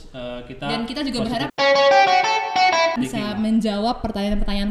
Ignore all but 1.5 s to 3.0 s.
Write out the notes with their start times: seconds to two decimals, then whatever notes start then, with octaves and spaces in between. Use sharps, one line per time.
1.59 C#4
1.75 C#4
1.91 G4
2.08 F#4
2.24 A4
2.56 F#4
2.73 E4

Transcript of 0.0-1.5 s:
eh, kita Dan kita juga berharap